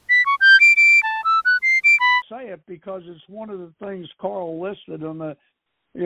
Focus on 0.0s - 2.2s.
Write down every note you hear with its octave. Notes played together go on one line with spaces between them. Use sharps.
B6
C#6
G6
D7
D7
A5
E6
F#6
C7
D7
B5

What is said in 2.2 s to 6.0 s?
say it because it's one of the things Carl listed on the, you